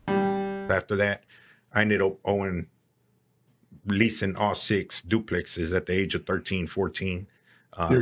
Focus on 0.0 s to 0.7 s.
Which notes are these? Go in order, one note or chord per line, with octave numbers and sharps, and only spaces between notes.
G3